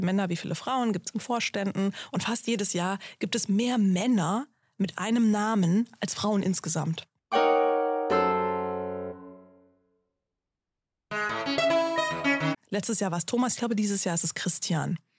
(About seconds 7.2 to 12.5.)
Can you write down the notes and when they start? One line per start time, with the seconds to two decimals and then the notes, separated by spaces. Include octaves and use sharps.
7.32 D#4 A#4 C#5 F#5 G5 D6
8.10 F#2 A4 C5 E6
11.11 G#3
11.29 A2
11.46 C#4
11.58 E5
11.70 E4
11.98 D#5
12.11 E2
12.24 C#4
12.40 D#3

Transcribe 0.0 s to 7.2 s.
Männer, wie viele Frauen gibt es in Vorständen und fast jedes Jahr gibt es mehr Männer mit einem Namen als Frauen insgesamt.